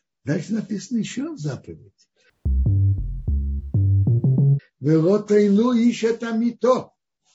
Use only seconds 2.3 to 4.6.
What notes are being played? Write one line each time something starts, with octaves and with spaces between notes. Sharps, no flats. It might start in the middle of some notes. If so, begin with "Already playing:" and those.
C2
G2
F1
C#2
G2
A#2
C3
C#3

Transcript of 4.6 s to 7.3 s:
Велотайну ищет амито.